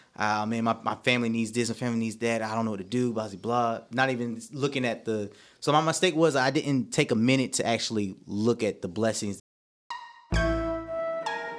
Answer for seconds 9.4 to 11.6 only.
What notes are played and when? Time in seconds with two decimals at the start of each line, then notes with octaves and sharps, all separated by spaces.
9.90 A#5
10.32 A1 E4 E5 C#6 G6
10.89 E5
11.26 A#4 G#5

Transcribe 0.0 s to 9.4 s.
Uh, man, my, my family needs this, my family needs that. I don't know what to do, blah, blah, blah. Not even looking at the. So my mistake was I didn't take a minute to actually look at the blessings